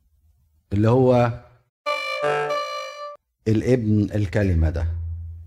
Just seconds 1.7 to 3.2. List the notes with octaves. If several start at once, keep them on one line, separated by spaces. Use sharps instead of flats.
D5
D3
D5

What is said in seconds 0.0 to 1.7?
اللي هو